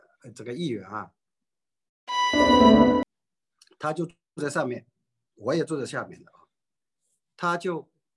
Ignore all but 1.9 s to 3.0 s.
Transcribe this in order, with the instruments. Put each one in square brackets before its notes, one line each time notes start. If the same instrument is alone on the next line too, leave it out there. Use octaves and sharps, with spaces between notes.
[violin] B5
[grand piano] D4
C4
B3
A3 C4
B3 D4